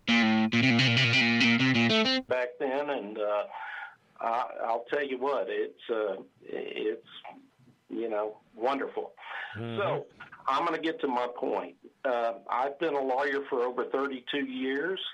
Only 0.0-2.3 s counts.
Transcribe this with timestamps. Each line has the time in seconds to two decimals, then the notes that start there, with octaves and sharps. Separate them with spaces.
0.08 A#2
0.22 A2
0.53 A#2
0.63 C3
0.71 A#2
0.79 C3
0.87 A#2
0.97 C3
1.04 A#2
1.13 C3
1.21 A#2
1.41 C3
1.45 A#2
1.60 C3
1.75 A#2
1.90 A3
2.06 C4